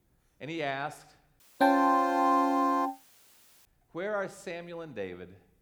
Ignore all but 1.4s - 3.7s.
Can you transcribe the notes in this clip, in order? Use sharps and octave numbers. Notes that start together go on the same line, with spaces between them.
C#4 F4 C5 G5 A5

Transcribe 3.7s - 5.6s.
Where are Samuel and David?